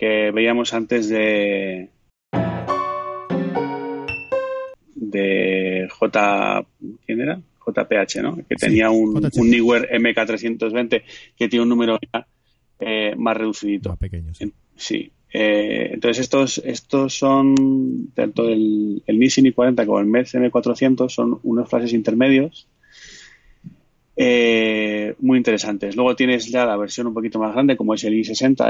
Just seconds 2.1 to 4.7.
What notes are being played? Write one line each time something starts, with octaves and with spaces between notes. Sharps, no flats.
F2 A#2 F#3 E4
F#4 D5 C6 C#6
F3 G3 C4 C#4
C#3 A#4 F#5
E7
C5